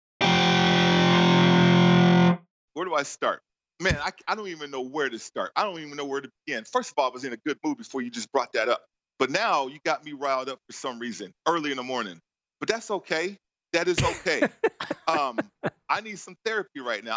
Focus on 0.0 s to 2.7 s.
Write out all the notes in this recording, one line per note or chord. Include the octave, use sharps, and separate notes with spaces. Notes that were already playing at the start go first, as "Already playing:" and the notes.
F3 G4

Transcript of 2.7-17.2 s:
Where do I start? Man, I, I don't even know where to start. I don't even know where to begin. First of all, I was in a good mood before you just brought that up. But now you got me riled up for some reason early in the morning. But that's okay that is okay. um, I need some therapy right now.